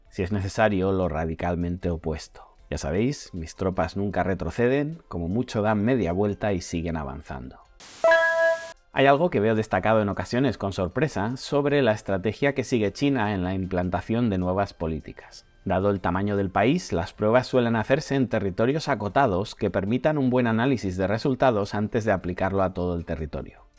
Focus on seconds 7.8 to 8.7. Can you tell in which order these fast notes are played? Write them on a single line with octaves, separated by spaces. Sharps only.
E5 B5 G#6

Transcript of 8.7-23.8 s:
Hay algo que veo destacado en ocasiones con sorpresa sobre la estrategia que sigue China en la implantación de nuevas políticas. Dado el tamaño del país, las pruebas suelen hacerse en territorios acotados que permitan un buen análisis de resultados antes de aplicarlo a todo el territorio.